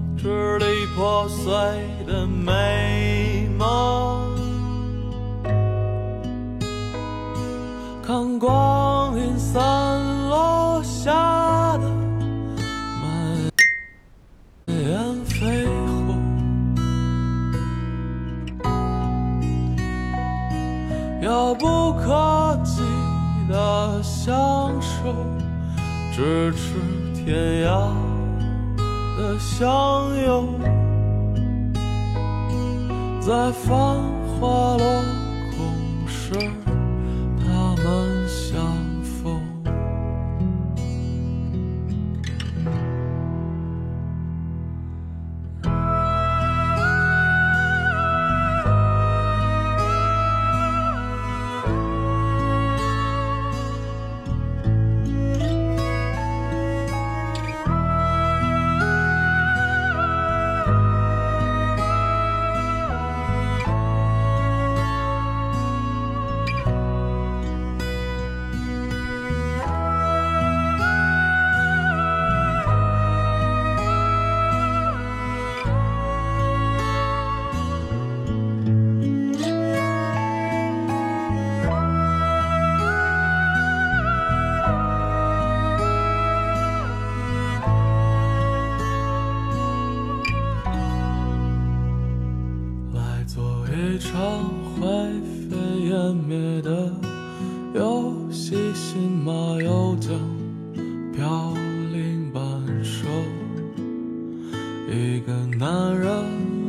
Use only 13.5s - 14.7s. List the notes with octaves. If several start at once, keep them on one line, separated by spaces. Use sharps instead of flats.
A#6 C7